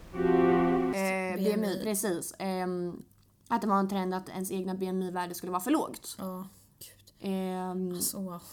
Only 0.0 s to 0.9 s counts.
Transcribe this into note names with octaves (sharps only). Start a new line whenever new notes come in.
F3 C4 F#4 G4